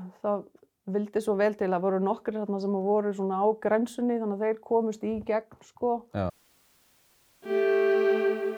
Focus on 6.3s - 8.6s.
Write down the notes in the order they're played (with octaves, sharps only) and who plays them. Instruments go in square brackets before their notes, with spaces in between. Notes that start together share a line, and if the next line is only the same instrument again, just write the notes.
[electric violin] A3 G4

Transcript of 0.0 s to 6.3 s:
það vildi svo vel til að voru nokkri þarna sem voru svona á grensunni þannig að þeir komust í gegn, sko.